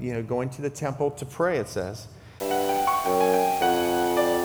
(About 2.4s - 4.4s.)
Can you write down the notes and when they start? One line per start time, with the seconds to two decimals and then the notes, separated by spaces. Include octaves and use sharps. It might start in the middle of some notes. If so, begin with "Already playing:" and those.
Already playing: G2 E5
2.51 F#5
2.69 G5
2.87 C#6
3.06 F#2 G5
3.21 G#5
3.34 G5
3.61 F2 F#5
4.17 D5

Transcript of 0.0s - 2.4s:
you know, going to the temple to pray, it says.